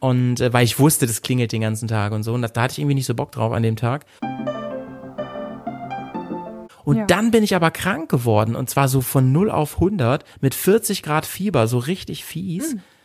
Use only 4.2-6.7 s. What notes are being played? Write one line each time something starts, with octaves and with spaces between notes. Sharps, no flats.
C3 G5
C3
D5
A3
C2 C5
C2
C2
C2 D5
A3
C2
C3 F5
C2
G5
C2
F3 A5
F3
A3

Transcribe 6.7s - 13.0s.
Und ja. dann bin ich aber krank geworden. Und zwar so von 0 auf 100 mit 40 Grad Fieber, so richtig fies. Mhm